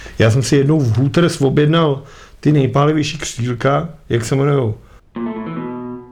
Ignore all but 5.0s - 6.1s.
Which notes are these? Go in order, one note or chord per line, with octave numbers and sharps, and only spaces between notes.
A#2
A3
A2
E3
B2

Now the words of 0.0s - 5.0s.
Já jsem si jednou v Hooters objednal ty nejpálivější křílka, jak se jmenují.